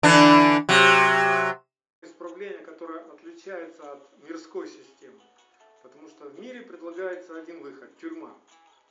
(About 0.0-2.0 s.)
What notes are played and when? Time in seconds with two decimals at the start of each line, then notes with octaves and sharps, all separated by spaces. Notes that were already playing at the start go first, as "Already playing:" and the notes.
0.03 D3 E3 D4
0.69 C3 F#3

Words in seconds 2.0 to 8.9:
исправления, которая отличается от мирской системы. Потому что в мире предлагается один выход– тюрьма.